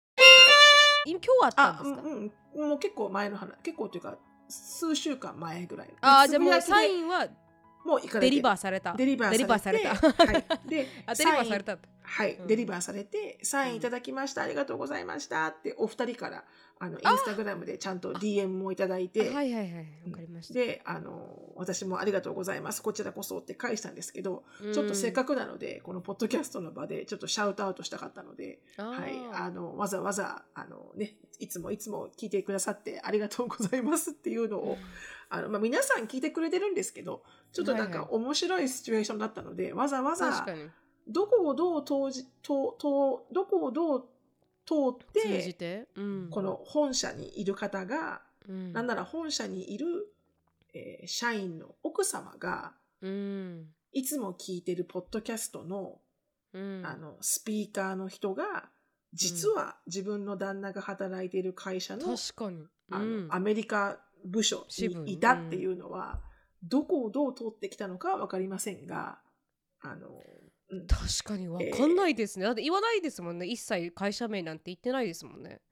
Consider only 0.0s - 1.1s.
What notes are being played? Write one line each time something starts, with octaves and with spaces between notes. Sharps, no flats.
C5 F6
D5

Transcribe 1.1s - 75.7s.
今今日あったあんですか、うんうん、もう結構前の話結構というか数週間前ぐらいああ、じゃあもうサインはもうデリバーされた。デリバーされて。デリバーされた。はい、で あ、デリバーされた。はい、うん。デリバーされて、サインいただきました、ありがとうございましたって、お二人から、あの、インスタグラムでちゃんと DM もいただいて、はいはいはい。わかりました。で、あの、私もありがとうございます、こちらこそって返したんですけど、うん。ちょっとせっかくなので、このポッドキャストの場でちょっとシャウトアウトしたかったので、はい、あの、わざわざ、あのね、いつもいつも聞いてくださってありがとうございますっていうのを、あの、まあ、皆さん聞いてくれてるんですけど、ちょっとなんはいはい。か面白いシチュエーションだったので、わざわざ確か、に。どこをどう投じ、と、と、どこをどう通っ通じて、て、うん。この本社にいる方が、うん、なんなら本社にいる、えー社員の奥様が、うん。いつも聞いてるポッドキャストの、うん。あの、スピーカーの人が、実は自分の旦那が働いている会社の,、確かに。あのうんアメリカ部署にいたっていうのは、どこをどう通ってきたのかわかりませんが、あの、うん確かにわかんないですね。だって言わないですもんね。一切会社名なんて言ってないですもんね。